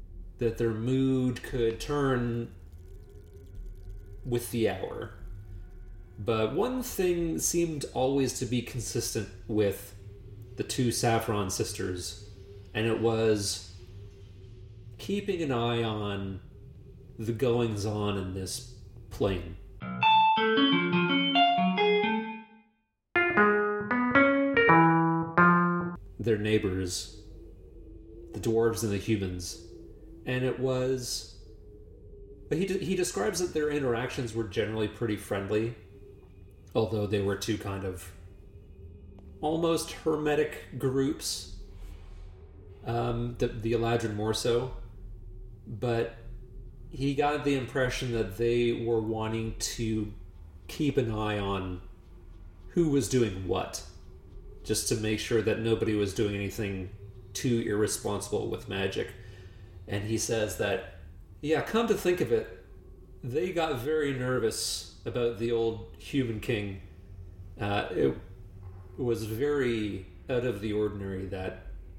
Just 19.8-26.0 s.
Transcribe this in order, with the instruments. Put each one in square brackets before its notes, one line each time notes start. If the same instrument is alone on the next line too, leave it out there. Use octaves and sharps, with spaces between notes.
[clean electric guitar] B1
A5
A3
C#4
F3
F3
C#4
F5
F#3
G#4
A3
[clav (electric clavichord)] F4
G#3
B3
C#4
A#4
E3
F3